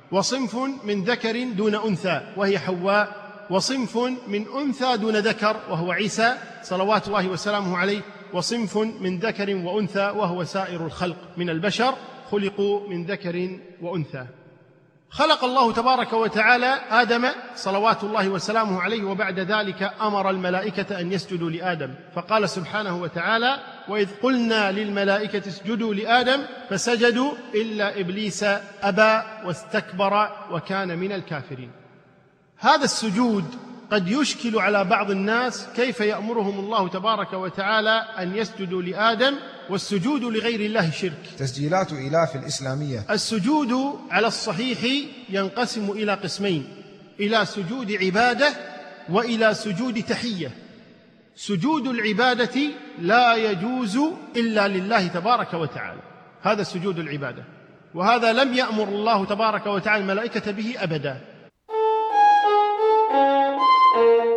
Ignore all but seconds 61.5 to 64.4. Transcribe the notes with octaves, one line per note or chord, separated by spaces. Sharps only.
A4
G#5
G#4
A4
C#4
C6
A#3